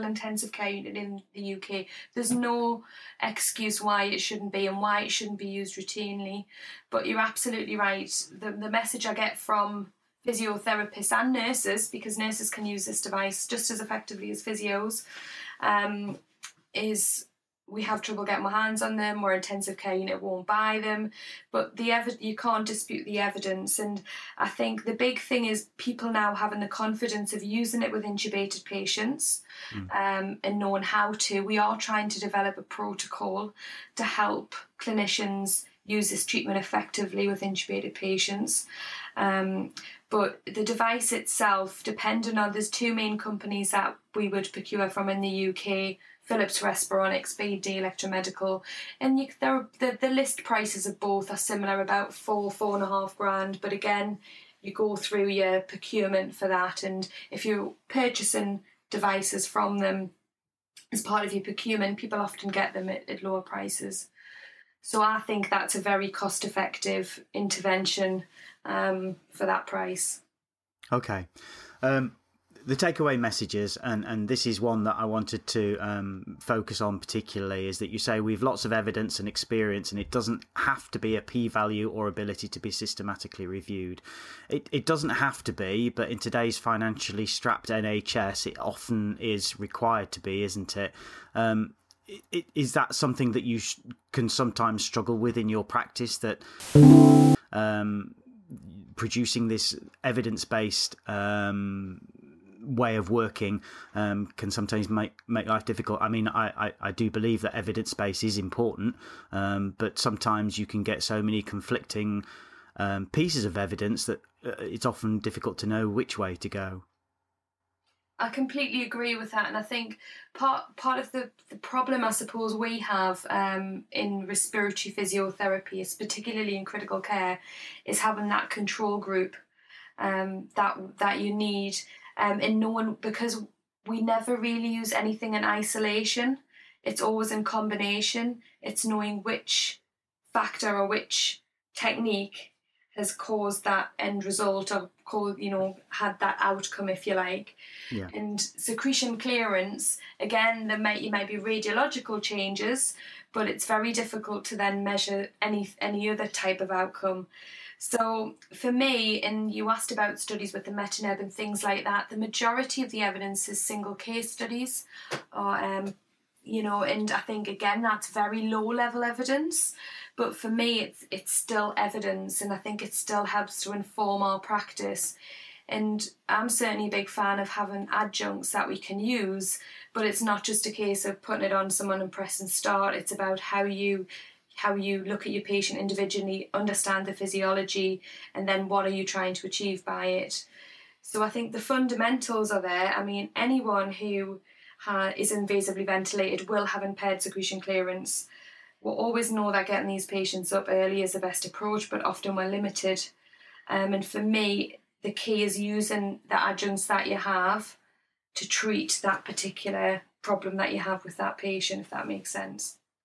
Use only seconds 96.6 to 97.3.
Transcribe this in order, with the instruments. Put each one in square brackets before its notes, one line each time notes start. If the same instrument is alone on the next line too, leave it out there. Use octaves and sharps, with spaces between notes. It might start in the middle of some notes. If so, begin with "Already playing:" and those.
[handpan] D3
C4
E4